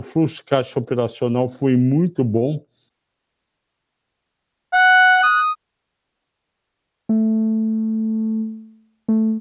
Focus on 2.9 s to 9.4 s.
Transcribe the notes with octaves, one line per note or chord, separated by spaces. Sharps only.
F#5 F#6
D#6
A3
A3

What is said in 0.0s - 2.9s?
O fluxo de caixa operacional foi muito bom,